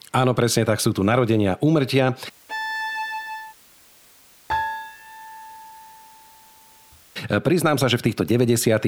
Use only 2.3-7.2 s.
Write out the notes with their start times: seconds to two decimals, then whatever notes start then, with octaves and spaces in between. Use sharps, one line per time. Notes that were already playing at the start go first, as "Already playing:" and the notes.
2.50 A5
4.50 A5 G#6